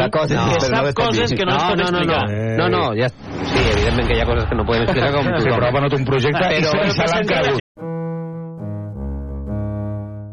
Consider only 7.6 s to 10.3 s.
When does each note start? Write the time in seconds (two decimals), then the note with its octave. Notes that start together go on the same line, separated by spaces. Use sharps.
7.78 E3
8.58 G#2
8.98 C#2
9.46 G#2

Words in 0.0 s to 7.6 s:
Sap coses, que no sap les pot coses que no, ens pot no, no, explicar. no, no, no, ja, sí, evidentment que hi ha coses que no podem explicar com Sí, tothom. però ha venut un projecte i Però, se, però se l'han cregut.